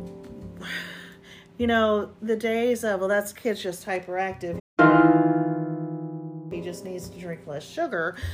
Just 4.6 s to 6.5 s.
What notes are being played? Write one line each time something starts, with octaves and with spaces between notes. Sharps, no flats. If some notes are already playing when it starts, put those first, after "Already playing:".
D#3 E3 F4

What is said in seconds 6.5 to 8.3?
He just needs to drink less sugar.